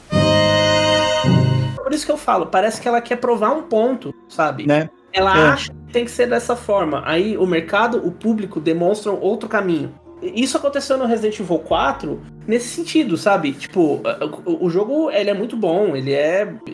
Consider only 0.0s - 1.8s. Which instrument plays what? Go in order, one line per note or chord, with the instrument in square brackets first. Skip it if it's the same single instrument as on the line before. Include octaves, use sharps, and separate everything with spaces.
[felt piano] G1 D#2 G#2 [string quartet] C5 A#5 F#6 [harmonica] D#5
[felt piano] G#1 G#2 C3